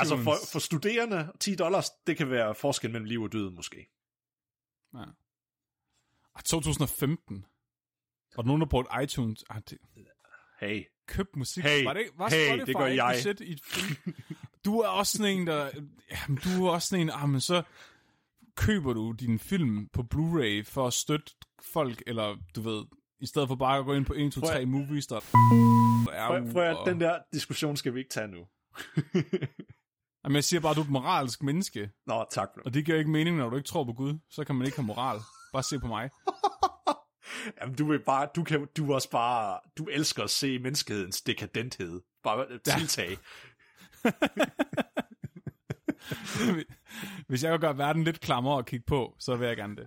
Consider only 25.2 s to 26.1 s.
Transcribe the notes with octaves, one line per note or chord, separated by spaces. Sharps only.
A#2 B5
A#3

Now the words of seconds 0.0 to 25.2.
Altså for, for studerende, 10 dollars, det kan være forskel mellem liv og død måske. Ja. Ah, 2015. Var der nogen, der brugte iTunes? Ah, det, Hey. Køb musik. Hey, var det, var hey, det gør jeg. Shit i? Du er også sådan en, der... Jamen, du er også sådan en... Ah, men så køber du din film på Blu-ray for at støtte folk, eller du ved, i stedet for bare at gå ind på 1, 2, Prøv at- 3 movies, der